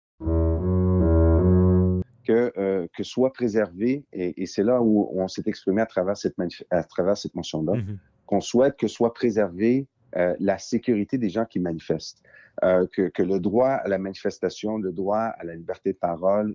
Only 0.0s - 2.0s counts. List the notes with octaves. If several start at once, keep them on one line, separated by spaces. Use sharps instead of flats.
E2
F#2
E2
F#2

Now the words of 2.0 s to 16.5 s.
que, euh, que soit préservé, et, et c'est là où on s'est exprimé à travers cette, à travers cette motion-là, mm-hmm. qu'on souhaite que soit préservé euh, la sécurité des gens qui manifestent, euh, que, que, le droit à la manifestation, le droit à la liberté de parole